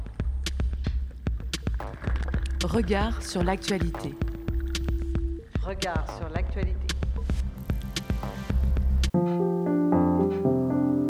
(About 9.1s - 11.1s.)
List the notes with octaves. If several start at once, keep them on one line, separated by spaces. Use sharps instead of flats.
F3
G4
D4
F2
G3
C3
D4